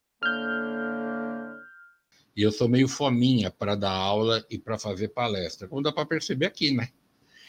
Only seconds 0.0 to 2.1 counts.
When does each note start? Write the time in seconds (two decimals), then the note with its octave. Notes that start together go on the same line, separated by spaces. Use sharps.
0.23 A2 D3 A#3 F6 G6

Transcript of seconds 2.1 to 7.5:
E eu sou meio fominha para dar aula e para fazer palestra, como dá para perceber aqui, né?